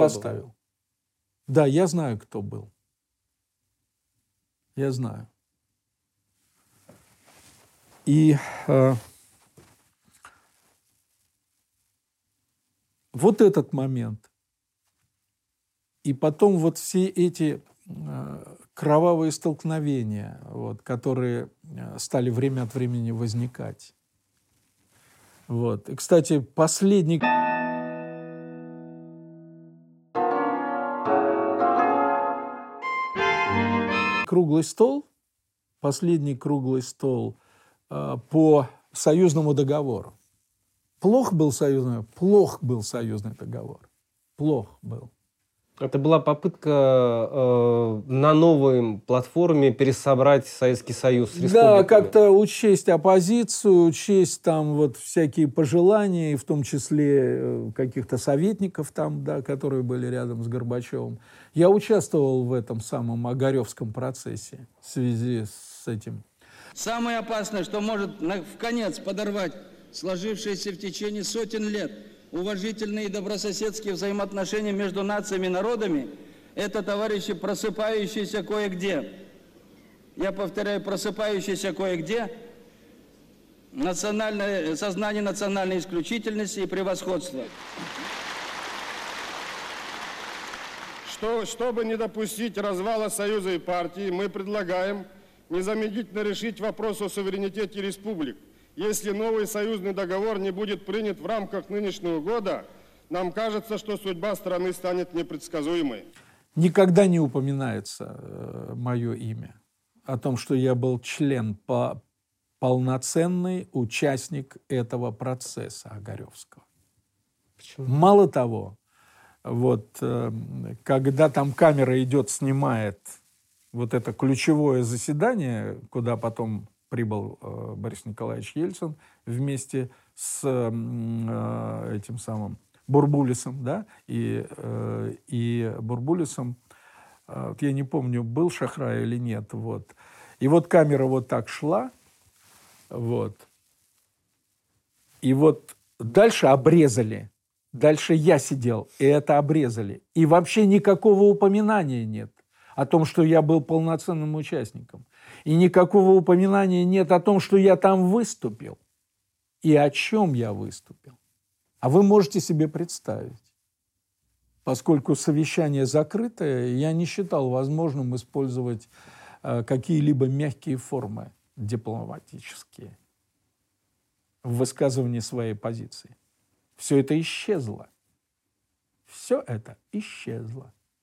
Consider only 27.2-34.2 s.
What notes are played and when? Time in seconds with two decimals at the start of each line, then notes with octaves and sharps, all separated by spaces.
27.21 E3 B3 D#5 A5
30.15 D#3 F3 B3
30.31 C#4 D4
31.05 A2 C#3 F#3 F#4
31.59 A#3 C4 F4
31.75 F3 B3 C#4 G#4
32.82 C6
33.16 G4 A4 F5 G#5 C6
33.50 G2 G3 A#3 D#4
33.88 D5 C6 D#6 E6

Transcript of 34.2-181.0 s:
круглый стол, последний круглый стол э, по союзному договору. Плох был союзный, плох был союзный договор. Плох был. Это была попытка э, на новой платформе пересобрать Советский Союз с Да, как-то учесть оппозицию, учесть там вот всякие пожелания, в том числе э, каких-то советников там, да, которые были рядом с Горбачевым. Я участвовал в этом самом Огаревском процессе в связи с этим. Самое опасное, что может в конец подорвать сложившиеся в течение сотен лет уважительные и добрососедские взаимоотношения между нациями и народами, это, товарищи, просыпающиеся кое-где. Я повторяю, просыпающиеся кое-где национальное, сознание национальной исключительности и превосходства. Что, чтобы не допустить развала Союза и партии, мы предлагаем незамедлительно решить вопрос о суверенитете республик. Если новый союзный договор не будет принят в рамках нынешнего года, нам кажется, что судьба страны станет непредсказуемой. Никогда не упоминается э, мое имя о том, что я был член, по, полноценный участник этого процесса Огаревского. Мало того, вот э, когда там камера идет, снимает вот это ключевое заседание, куда потом прибыл э, Борис Николаевич Ельцин вместе с э, этим самым Бурбулисом, да, и, э, и Бурбулисом, э, я не помню, был Шахрай или нет, вот. И вот камера вот так шла, вот. И вот дальше обрезали. Дальше я сидел, и это обрезали. И вообще никакого упоминания нет о том, что я был полноценным участником. И никакого упоминания нет о том, что я там выступил. И о чем я выступил. А вы можете себе представить. Поскольку совещание закрытое, я не считал возможным использовать э, какие-либо мягкие формы дипломатические в высказывании своей позиции. Все это исчезло. Все это исчезло.